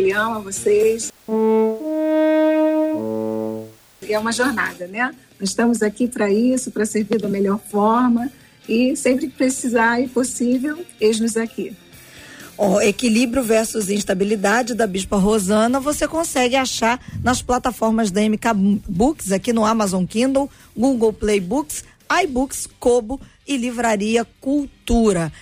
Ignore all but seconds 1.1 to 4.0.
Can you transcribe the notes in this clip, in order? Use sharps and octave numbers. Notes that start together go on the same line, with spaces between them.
A3
D#4
A2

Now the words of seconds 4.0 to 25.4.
E é uma jornada, né? Nós estamos aqui para isso, para servir da melhor forma. E sempre que precisar e possível, eis-nos aqui. O equilíbrio versus instabilidade da Bispa Rosana você consegue achar nas plataformas da MK Books, aqui no Amazon Kindle, Google Play Books, iBooks, Kobo e Livraria Cultura.